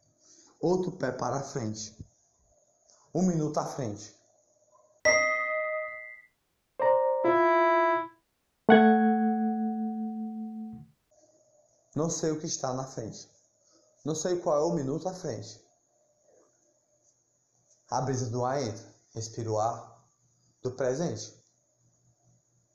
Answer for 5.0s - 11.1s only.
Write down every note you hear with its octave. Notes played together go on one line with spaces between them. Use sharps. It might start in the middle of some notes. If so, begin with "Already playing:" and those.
D#5 B6 C7
C5 D5 A#5
E4 F4
A3 F#5 G#6